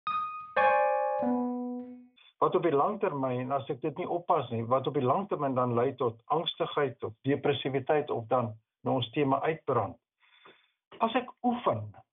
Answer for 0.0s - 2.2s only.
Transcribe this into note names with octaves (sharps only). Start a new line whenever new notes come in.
D#6
C5 D5 G#5 C#6
B3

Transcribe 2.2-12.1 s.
wat op die langtermyn as ek dit nie oppas nie, wat op die langtermyn dan lei tot angstigheid of depressiwiteit of dan nou ons tema uitbrand. As ek oefen,